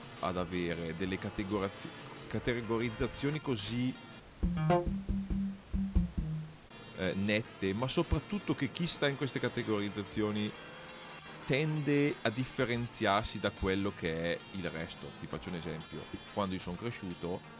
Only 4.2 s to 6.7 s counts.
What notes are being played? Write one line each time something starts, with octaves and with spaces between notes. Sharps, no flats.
F3
D#3
F3
G3
G3
G3
G3
F3
D#3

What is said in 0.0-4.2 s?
ad avere delle categorizzazioni così